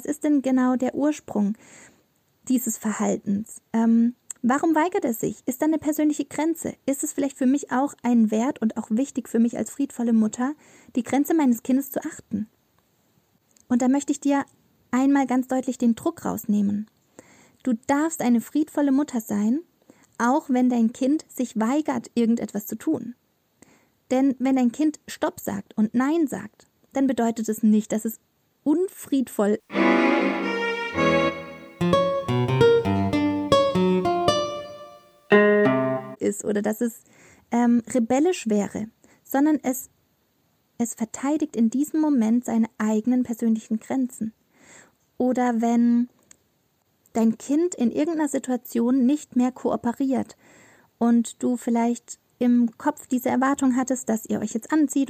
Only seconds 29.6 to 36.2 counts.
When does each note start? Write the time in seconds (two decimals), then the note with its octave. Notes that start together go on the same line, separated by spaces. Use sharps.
29.72 G3 B3 C#4 E4 F4
30.41 A#4
30.93 E2 E3 G#3 C#4 C#5
31.81 F3
31.93 C#5
32.28 B2
32.48 C3
32.61 A#4
32.85 G2
33.13 D4
33.52 C#5
33.75 F#3
34.05 F4
34.28 D5
35.32 G#3
35.65 C3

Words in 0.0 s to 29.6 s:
ist denn genau der Ursprung dieses Verhaltens? Ähm, warum weigert er sich? Ist da eine persönliche Grenze? Ist es vielleicht für mich auch ein Wert und auch wichtig für mich als friedvolle Mutter, die Grenze meines Kindes zu achten? Und da möchte ich dir einmal ganz deutlich den Druck rausnehmen. Du darfst eine friedvolle Mutter sein, auch wenn dein Kind sich weigert, irgendetwas zu tun. Denn wenn dein Kind Stopp sagt und Nein sagt, dann bedeutet es nicht, dass es unfriedvoll